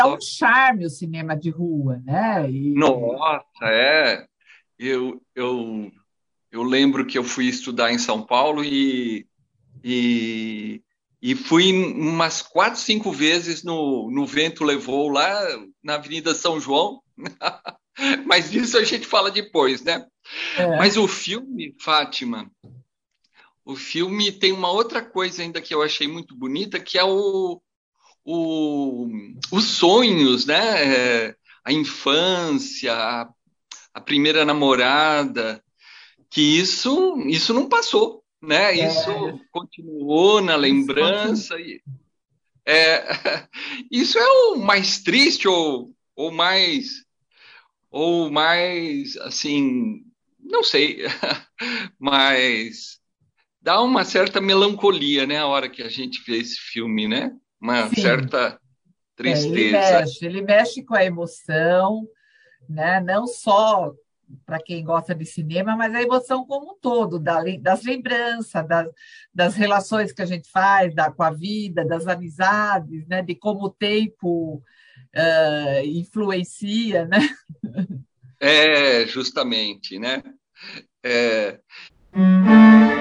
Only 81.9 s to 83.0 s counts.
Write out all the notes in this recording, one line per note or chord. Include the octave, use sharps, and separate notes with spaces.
F#3
A3 A#3 D4 A4